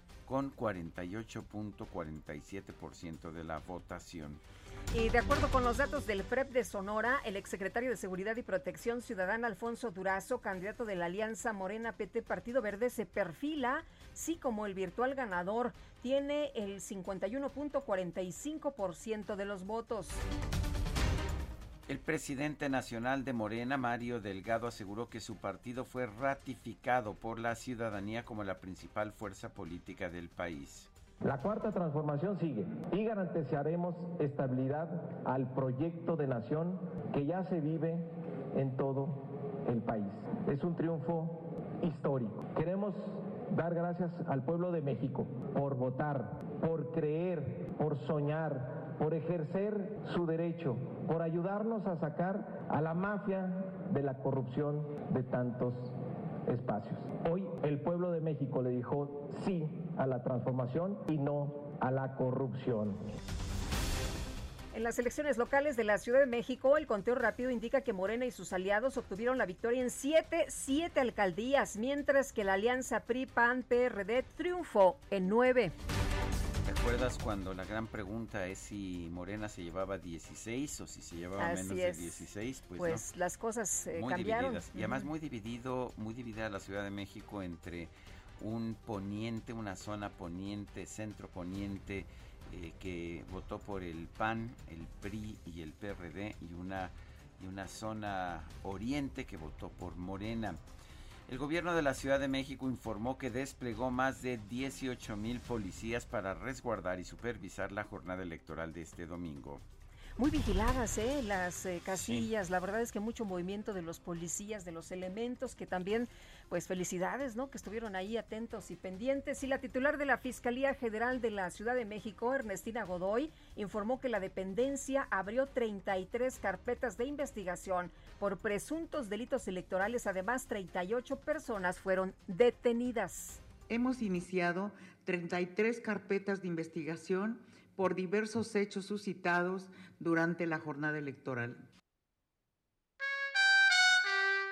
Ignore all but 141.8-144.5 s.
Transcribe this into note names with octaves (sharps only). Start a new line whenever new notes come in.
C#5
G5
F#5
G4